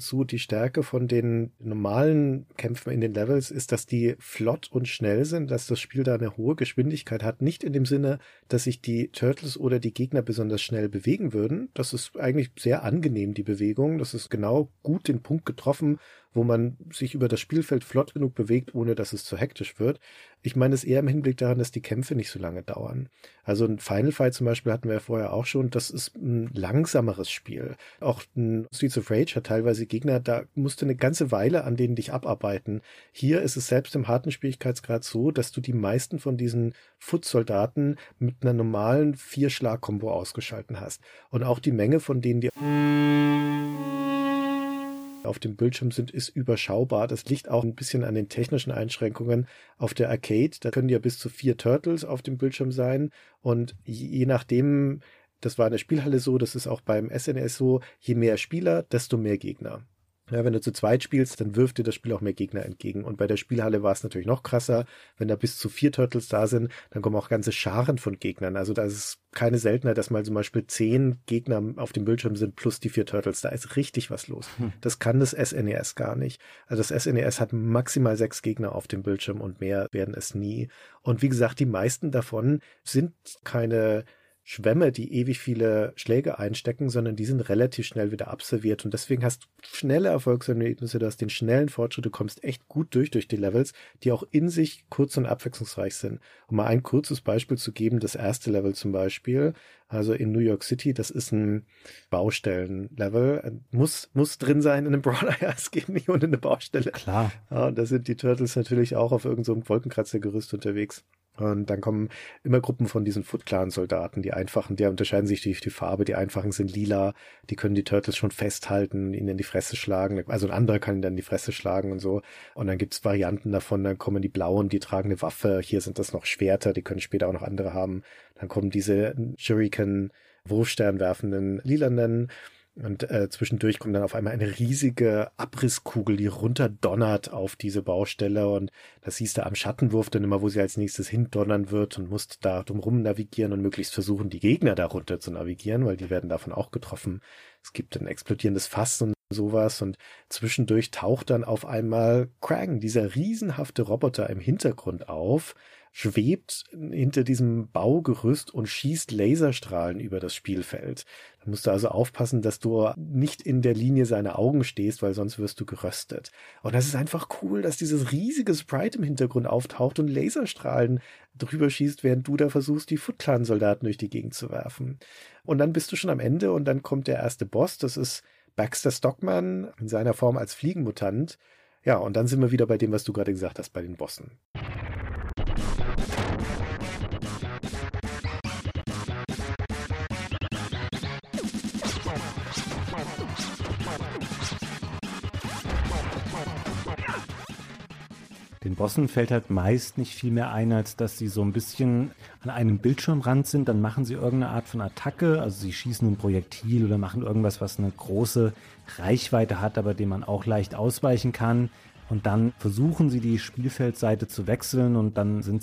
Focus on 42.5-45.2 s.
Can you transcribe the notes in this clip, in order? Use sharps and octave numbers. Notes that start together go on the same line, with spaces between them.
D3
C#4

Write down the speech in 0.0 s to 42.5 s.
zu, die Stärke von den normalen Kämpfen in den Levels ist, dass die flott und schnell sind, dass das Spiel da eine hohe Geschwindigkeit hat. Nicht in dem Sinne, dass sich die Turtles oder die Gegner besonders schnell bewegen würden. Das ist eigentlich sehr angenehm, die Bewegung. Das ist genau gut den Punkt getroffen, wo man sich über das Spielfeld flott genug bewegt, ohne dass es zu hektisch wird. Ich meine es eher im Hinblick daran, dass die Kämpfe nicht so lange dauern. Also ein Final Fight zum Beispiel hatten wir ja vorher auch schon, das ist ein langsameres Spiel. Auch ein Streets of Rage hat teilweise Gegner, da musst du eine ganze Weile an denen dich abarbeiten. Hier ist es selbst im harten Schwierigkeitsgrad so, dass du die meisten von diesen Foot-Soldaten mit einer normalen Vier-Schlag-Kombo ausgeschalten hast. Und auch die Menge von denen, die